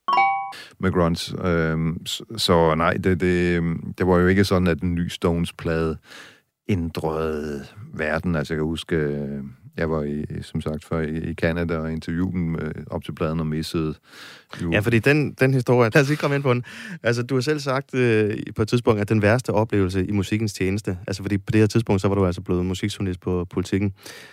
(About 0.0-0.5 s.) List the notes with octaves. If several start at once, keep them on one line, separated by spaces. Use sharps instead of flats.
G5 B5 C#6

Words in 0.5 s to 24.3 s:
med grunge. Øh, så, nej, det, det, det var jo ikke sådan, at en ny Stones-plade ændrede verden. Altså jeg kan huske, øh, jeg var i, som sagt før i, i Canada og interviewede dem øh, op til pladen og missede jo... Ja, fordi den, den historie, lad os ikke komme ind på den. Altså, du har selv sagt øh, på et tidspunkt, at den værste oplevelse i musikkens tjeneste, altså fordi på det her tidspunkt, så var du altså blevet musikjournalist på politikken,